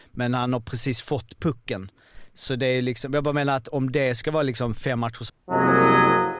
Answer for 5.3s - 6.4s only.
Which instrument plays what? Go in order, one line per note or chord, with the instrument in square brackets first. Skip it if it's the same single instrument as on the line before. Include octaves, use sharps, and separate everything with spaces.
[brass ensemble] F#1 C2 F2 F#3 D#5 G#5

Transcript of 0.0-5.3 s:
men han har precis fått pucken. Så det är liksom, jag bara menar att om det ska vara liksom fem matchers